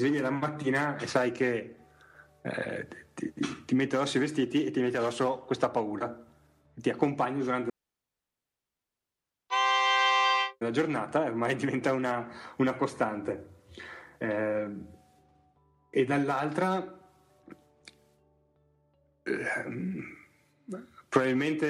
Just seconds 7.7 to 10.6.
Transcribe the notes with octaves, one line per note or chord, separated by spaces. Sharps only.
G4 C5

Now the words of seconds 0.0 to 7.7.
svegli la mattina e sai che eh, ti, ti, metti addosso i vestiti e ti metti addosso questa paura. Ti accompagni durante